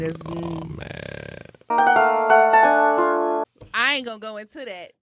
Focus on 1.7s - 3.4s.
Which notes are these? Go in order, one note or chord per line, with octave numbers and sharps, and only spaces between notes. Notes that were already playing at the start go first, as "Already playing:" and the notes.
Already playing: A#3 D#4
G5
F#5
A3 F5
A3 F#5
A5
D4 G#5
F4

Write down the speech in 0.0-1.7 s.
It's- Oh man.